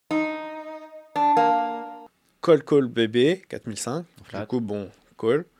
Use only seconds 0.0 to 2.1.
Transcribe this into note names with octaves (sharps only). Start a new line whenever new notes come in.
D#4
D4
A#3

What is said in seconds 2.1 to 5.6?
Call, call, bébé, 4005. flat. Du coup, bon, call.